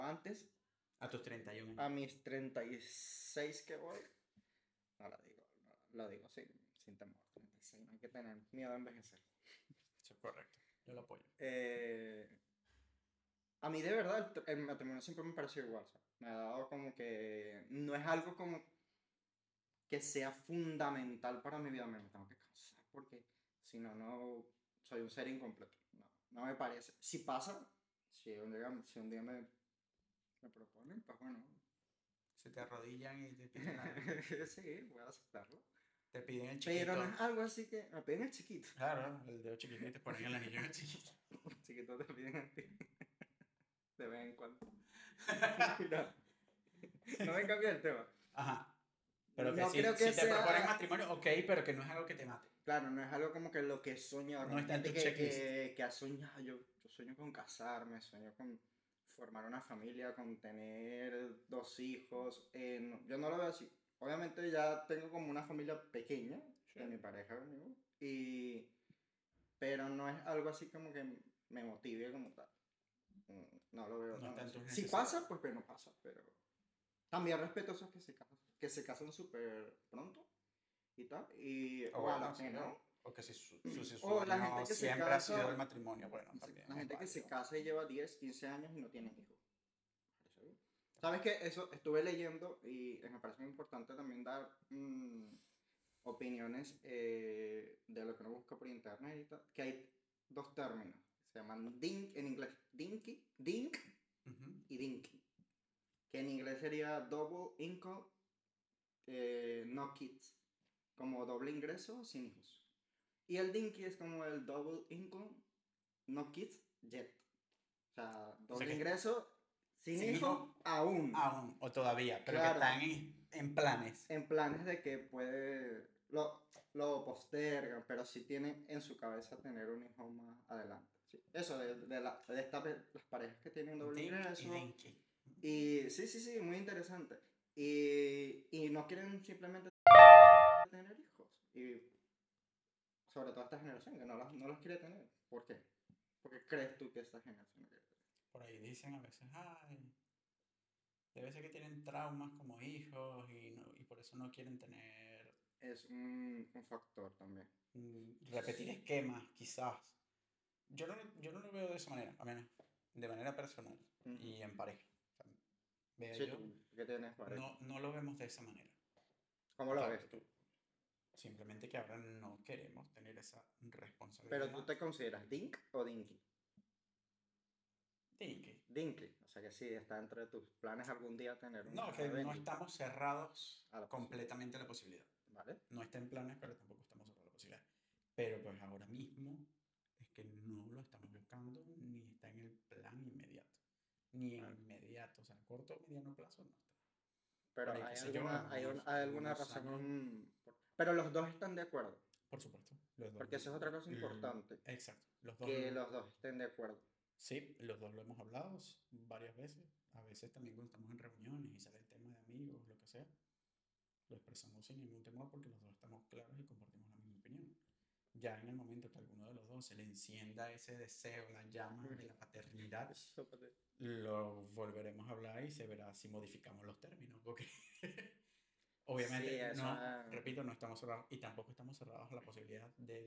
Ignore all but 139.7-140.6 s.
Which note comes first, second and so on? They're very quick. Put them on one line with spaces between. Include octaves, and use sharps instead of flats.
F5 D6 D#5 A5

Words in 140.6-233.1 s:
tener hijos. Y sobre todo esta generación, que no los, no los quiere tener. ¿Por qué? ¿Por qué crees tú que esta generación no quiere tener? Por ahí dicen a veces, ay, debe ser que tienen traumas como hijos y, no- y por eso no quieren tener, Es un, un factor también. repetir esquemas, quizás. Yo no, yo no lo veo de esa manera, a menos de manera personal Ujú. y en pareja. O sea, Vea Sí, yo, ¿qué tienes pareja? no, no lo vemos de esa manera. ¿Cómo lo Claro, ves tú? Simplemente que ahora no queremos tener esa responsabilidad. Pero tú te consideras Dink o Dinky? Dinky. Dinky. O sea que sí, está entre tus planes algún día tener un No, que no Dinky, estamos cerrados A la completamente a la posibilidad. ¿Vale? No está en planes, pero tampoco estamos cerrados a la posibilidad. Pero pues ahora mismo es que no lo estamos buscando ni está en el plan inmediato. Ni en inmediato, o sea, corto o mediano plazo no está. Pero hay yo, alguna, hay, un- algunos- hay alguna algunos razón. Pero los dos están de acuerdo. Por supuesto. Los dos Porque eso es otra cosa Mm, importante. Exacto. Los dos Que lo- los dos estén de acuerdo. Sí, los dos lo hemos hablado varias veces. A veces también cuando estamos en reuniones y sale el tema de amigos, lo que sea, lo expresamos sin ningún temor porque los dos estamos claros y compartimos la misma opinión. Ya en el momento que alguno de los dos se le encienda ese deseo, la llama de la paternidad, lo volveremos a hablar y se verá si modificamos los términos. Porque obviamente, Sí, eso no, repito, no estamos cerrados y tampoco estamos cerrados a la posibilidad de